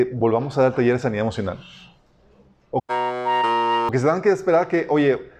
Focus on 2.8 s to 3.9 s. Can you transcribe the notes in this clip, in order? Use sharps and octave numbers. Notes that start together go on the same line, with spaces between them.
B2 A#5
A#5
A#2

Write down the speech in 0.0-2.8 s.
volvamos a dar taller de sanidad emocional. O